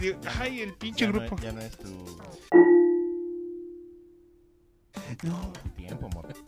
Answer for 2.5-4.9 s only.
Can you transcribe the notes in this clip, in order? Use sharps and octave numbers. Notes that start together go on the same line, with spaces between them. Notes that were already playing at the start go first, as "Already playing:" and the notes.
D#4 F4 F5